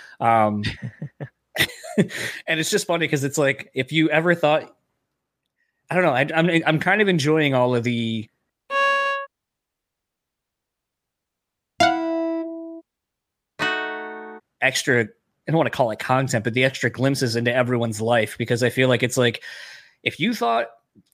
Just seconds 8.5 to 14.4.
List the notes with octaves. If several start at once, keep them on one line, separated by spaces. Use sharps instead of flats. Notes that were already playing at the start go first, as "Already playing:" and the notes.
C#5
E4 F5 F#5
A3 D#4 F#4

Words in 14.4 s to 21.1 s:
extra. I don't want to call it content, but the extra glimpses into everyone's life because I feel like it's like if you thought